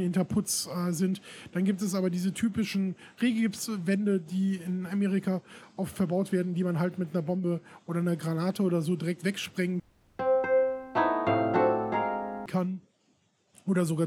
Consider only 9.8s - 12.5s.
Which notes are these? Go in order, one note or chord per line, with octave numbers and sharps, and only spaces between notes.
C4
C5
A3 B3 D#4 E4
A2 C3 F5
C4 D4 F#4 A4
G#3 A#4 F5